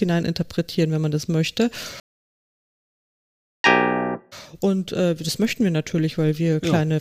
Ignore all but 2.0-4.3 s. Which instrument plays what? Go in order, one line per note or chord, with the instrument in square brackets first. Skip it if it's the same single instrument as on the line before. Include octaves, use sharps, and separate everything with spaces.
[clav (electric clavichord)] B1 G4 G#5 A#5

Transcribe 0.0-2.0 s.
hinein interpretieren, wenn man das möchte.